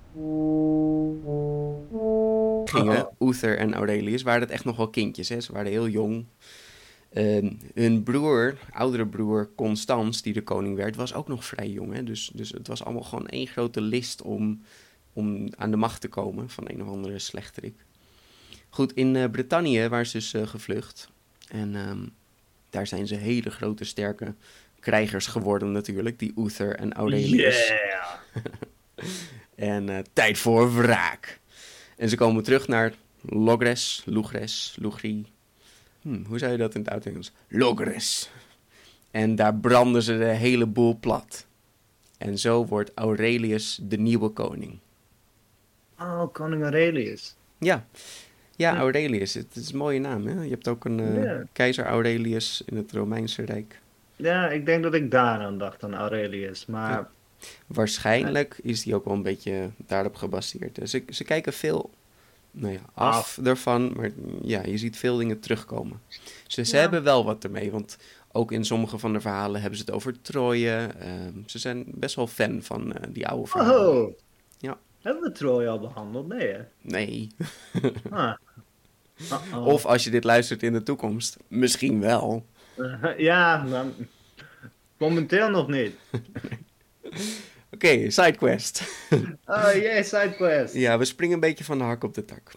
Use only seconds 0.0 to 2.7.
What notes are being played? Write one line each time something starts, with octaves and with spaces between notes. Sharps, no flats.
D#3
D3
A3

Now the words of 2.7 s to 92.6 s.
gingen, Uther en Aurelius, waren het echt nog wel kindjes. Hè? Ze waren heel jong. Ehm, hun broer, oudere broer Constans, die de koning werd, was ook nog vrij jong. Hè? Dus, dus het was allemaal gewoon één grote list om, om aan de macht te komen van een of andere slechterik. Goed, in eh Bretagne waren ze dus eh, gevlucht. En ehm, daar zijn ze hele grote, sterke krijgers geworden natuurlijk, die Uther en Aurelius. Yeah. En eh, tijd voor wraak. En ze komen terug naar Logres, Lugres, Lugri. Hm, hoe zou je dat in het oud-Engels? Logres. En daar branden ze de hele boel plat. En zo wordt Aurelius de nieuwe koning. Oh, koning Aurelius. Ja, ja. Aurelius. Het is een mooie naam, hè? Je hebt ook een eh, Ja. keizer Aurelius in het Romeinse Rijk. Ja, ik denk dat ik daaraan dacht, aan Aurelius. Maar Ja. Waarschijnlijk is die ook wel een beetje daarop gebaseerd. Ze, ze kijken veel nou ja, af, Af. ervan, maar ja, je ziet veel dingen terugkomen. Ze, ze hebben wel wat ermee, want ook in sommige van de verhalen hebben ze het over Troje. Ehm, ze zijn best wel fan van eh, die oude verhalen. Oh. Hebben we Troje al behandeld? Nee, hè? Nee. Ah. Of als je dit luistert in de toekomst, misschien wel. ja, maar momenteel nog niet. Oké, sidequest. Oh jee, sidequest. Ja, we springen een beetje van de hak op de tak.